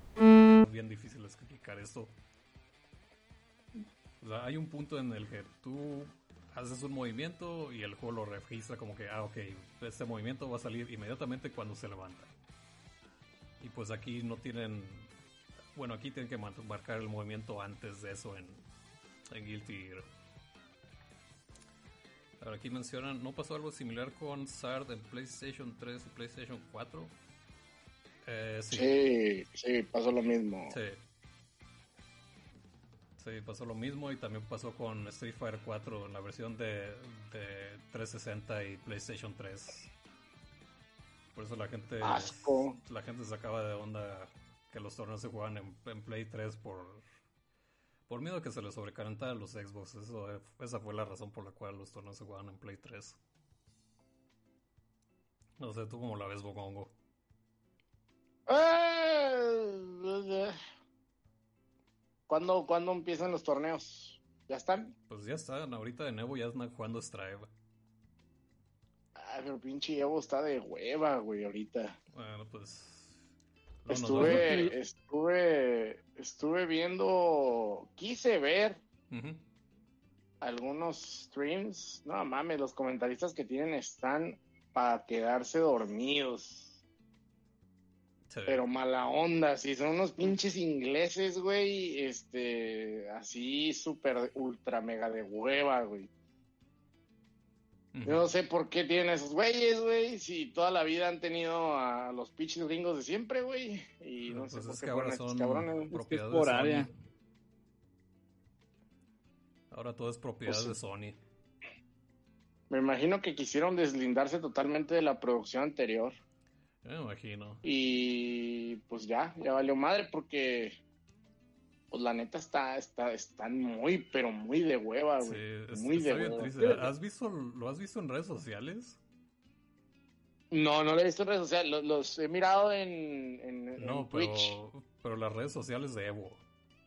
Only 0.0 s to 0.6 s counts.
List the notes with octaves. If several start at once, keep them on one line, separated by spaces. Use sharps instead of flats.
A3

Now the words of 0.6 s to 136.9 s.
bien difícil explicar esto. O sea, hay un punto en el que tú haces un movimiento y el juego lo registra como que, ah, ok, este movimiento va a salir inmediatamente cuando se levanta. Y pues aquí no tienen... Bueno, aquí tienen que mar- marcar el movimiento antes de eso en, en Guilty Gear. Ahora aquí mencionan, ¿no pasó algo similar con SARD en PlayStation 3 y PlayStation 4? Eh, sí. Sí, sí, pasó lo mismo. Sí. Sí, pasó lo mismo y también pasó con Street Fighter 4 en la versión de, de 360 y PlayStation 3. Por eso la gente Asco. la gente sacaba de onda que los torneos se juegan en, en Play 3 por por miedo a que se les sobrecalentaran los Xbox. Eso, eh, esa fue la razón por la cual los torneos se jugaban en Play 3. No sé, ¿tú cómo la ves, Bogongo? Eh, ¿Cuándo, ¿Cuándo empiezan los torneos? ¿Ya están? Pues ya están, ahorita de nuevo ya están jugando Strive. Ay, pero pinche Evo está de hueva, güey, ahorita. Bueno, pues. no, Estuve, estuve, estuve viendo, quise ver algunos streams. No mames, los comentaristas que tienen están para quedarse dormidos. Sí. Pero mala onda, sí, son unos pinches ingleses, güey, este, así súper ultra mega de hueva, güey. Yo no sé por qué tienen esos güeyes, güey, si toda la vida han tenido a los pinches gringos de siempre, güey, y no Pues sé por es qué que ahora son cabrones. propiedad Es por de área. Sony. Ahora todo es propiedad Pues de Sony. Me imagino que quisieron deslindarse totalmente de la producción anterior. Yo me imagino. Y pues ya, ya valió madre porque pues la neta está, está, están muy, pero muy de hueva, Sí, güey. es- muy de hueva. triste. ¿Has visto, ¿Lo has visto en redes sociales? No, no lo he visto en redes sociales, los, los he mirado en, en, en No, Twitch. pero, pero las redes sociales de Evo